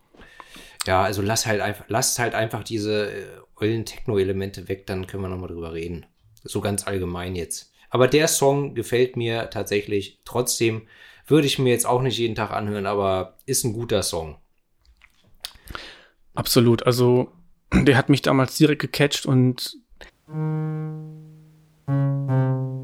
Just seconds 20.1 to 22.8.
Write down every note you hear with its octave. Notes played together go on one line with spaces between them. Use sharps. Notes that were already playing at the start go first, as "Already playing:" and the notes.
D#3
C#3
C3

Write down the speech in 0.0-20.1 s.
Ja, also lass halt einfach, lasst halt einfach diese äh, ollen Techno-Elemente weg, dann können wir nochmal drüber reden. So ganz allgemein jetzt. Aber der Song gefällt mir tatsächlich. Trotzdem würde ich mir jetzt auch nicht jeden Tag anhören, aber ist ein guter Song. Absolut. Also, der hat mich damals direkt gecatcht und